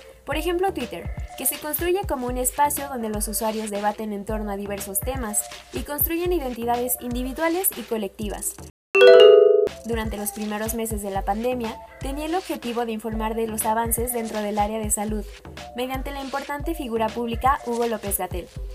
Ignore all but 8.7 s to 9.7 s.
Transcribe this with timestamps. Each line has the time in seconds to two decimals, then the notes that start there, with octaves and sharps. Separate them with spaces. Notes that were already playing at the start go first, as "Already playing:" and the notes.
8.95 G4
9.01 B4
9.07 E5
9.14 A4
9.20 G#4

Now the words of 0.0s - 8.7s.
Por ejemplo, Twitter, que se construye como un espacio donde los usuarios debaten en torno a diversos temas y construyen identidades individuales y colectivas.